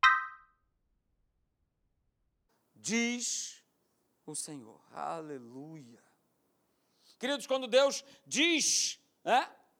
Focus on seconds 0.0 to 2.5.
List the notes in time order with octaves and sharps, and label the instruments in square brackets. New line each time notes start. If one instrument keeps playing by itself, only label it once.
[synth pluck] C6 D#6 E6 G6 A#6 B6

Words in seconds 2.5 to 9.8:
diz o Senhor. Aleluia. Queridos, quando Deus diz, né?